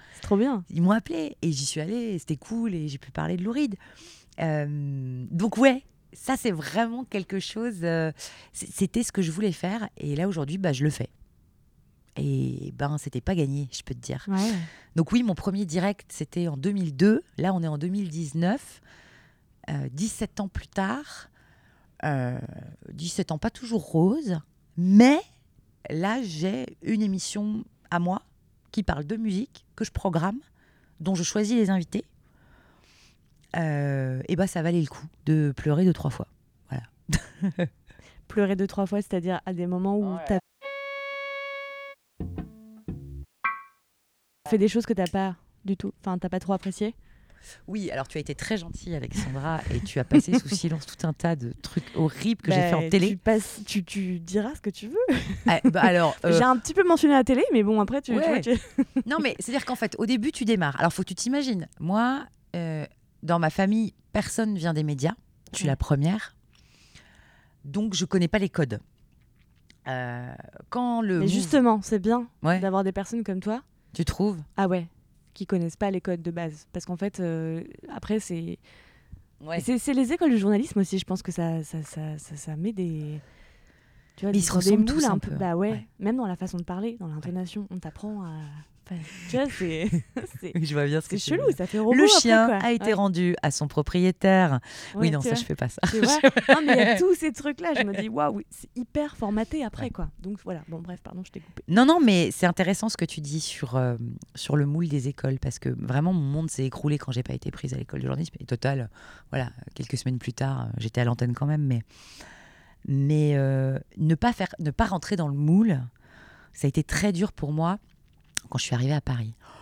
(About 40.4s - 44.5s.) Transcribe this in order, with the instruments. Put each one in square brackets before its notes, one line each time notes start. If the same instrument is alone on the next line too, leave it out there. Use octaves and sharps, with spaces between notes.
[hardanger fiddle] C#5
[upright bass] F2
A3
C#2
[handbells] C#6 E6 G6 B6 C7 D7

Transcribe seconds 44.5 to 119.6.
fait des choses que t'as pas du tout. Enfin, t'as pas trop apprécié? Oui, alors tu as été très gentille, Alexandra, et tu as passé sous silence tout un tas de trucs horribles que j'ai fait en Bah, télé. Tu, passes, tu, tu diras ce que tu veux. Ah, bah, alors, euh, J'ai un petit peu mentionné la télé, mais bon, après, tu, tu Ouais. vois, tu- Non, mais c'est-à-dire qu'en fait, au début, tu démarres. Alors, faut que tu t'imagines. Moi, euh, dans ma famille, personne ne vient des médias. Je suis Ouais. la première. Donc, je connais pas les codes. Euh, quand le. Mais justement, c'est bien Ouais, d'avoir des personnes comme toi. tu trouves? Ah ouais, qui connaissent pas les codes de base. Parce qu'en fait, euh, après, c'est Ouais. c'est les écoles de journalisme aussi. Je pense que ça, ça, ça, ça, ça met des. Tu vois, ils se ressemblent tous un peu. peu, Bah ouais. ouais. même dans la façon de parler, dans l'intonation, on t'apprend à. Tu vois, c'est. Je vois bien ce que C'est chelou, ça fait robot. Le après, chien quoi. a été Ouais. rendu à son propriétaire. oui, non, ça, vois. je fais pas ça. Tu vois non, mais il y a tous ces trucs-là. Je me dis, waouh, c'est hyper formaté après, quoi. Donc voilà, bon, bref, pardon, je t'ai coupé. Non, non, mais c'est intéressant ce que tu dis sur, euh, sur le moule des écoles, parce que vraiment, mon monde s'est écroulé quand j'ai pas été prise à l'école de journalisme. Et total, voilà, quelques semaines plus tard, euh, j'étais à l'antenne quand même, mais, mais euh, ne, pas faire, ne pas rentrer dans le moule, ça a été très dur pour moi quand je suis arrivée à Paris.